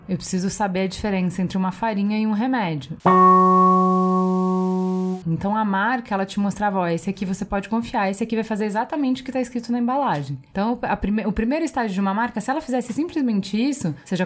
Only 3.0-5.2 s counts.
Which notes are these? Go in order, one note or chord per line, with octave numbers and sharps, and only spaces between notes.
F#3 F#4